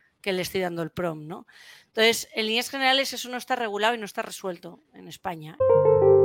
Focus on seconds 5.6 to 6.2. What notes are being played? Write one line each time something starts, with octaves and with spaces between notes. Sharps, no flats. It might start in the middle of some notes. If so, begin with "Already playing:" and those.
Already playing: G2 C5
A#4
D3
A4
G2
G4